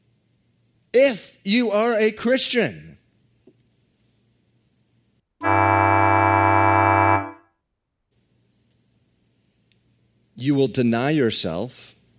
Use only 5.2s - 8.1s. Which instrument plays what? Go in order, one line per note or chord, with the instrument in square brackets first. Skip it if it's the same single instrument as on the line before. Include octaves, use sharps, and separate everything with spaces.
[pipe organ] G2 E4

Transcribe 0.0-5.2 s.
if you are a Christian.